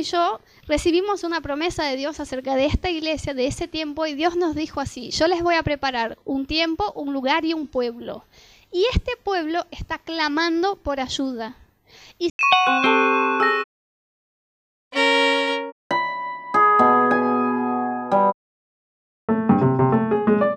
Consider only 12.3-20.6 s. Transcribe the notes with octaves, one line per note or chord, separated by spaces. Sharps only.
C#6 D#7 E7
F#5
C4 F#6
C4 G4 A4
G#4 E6 A#6
C#4 A#4
B5
G#4
B2
G#5
G3
A3
G2
C3
C3
A3
G#4
G#3
D5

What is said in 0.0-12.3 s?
y yo recibimos una promesa de Dios acerca de esta iglesia, de ese tiempo, y Dios nos dijo así, yo les voy a preparar un tiempo, un lugar y un pueblo. Y este pueblo está clamando por ayuda. Y